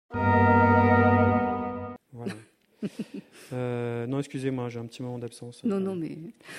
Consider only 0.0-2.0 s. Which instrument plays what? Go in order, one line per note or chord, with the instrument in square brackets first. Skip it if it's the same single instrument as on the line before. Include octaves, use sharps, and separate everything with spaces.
[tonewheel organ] G2 A#3 D#5 [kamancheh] B3 [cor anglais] A#4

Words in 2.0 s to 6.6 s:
Voilà. non, excusez-moi, j'ai un petit moment d'absence. Non, non, mais.